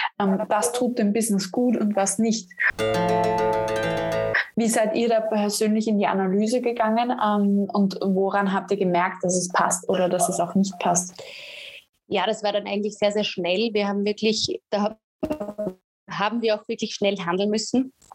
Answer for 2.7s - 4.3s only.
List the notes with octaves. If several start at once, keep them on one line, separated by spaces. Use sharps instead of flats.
A2 F5
F3
A3
A3
A2
A2
A2 A5
G5
E3 F5
G5
E3
A2 A#5